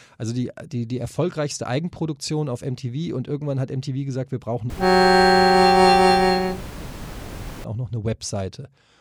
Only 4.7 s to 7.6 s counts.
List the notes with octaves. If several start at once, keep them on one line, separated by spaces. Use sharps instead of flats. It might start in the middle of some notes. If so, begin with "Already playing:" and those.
F#3 G4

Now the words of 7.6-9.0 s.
auch noch eine Webseite.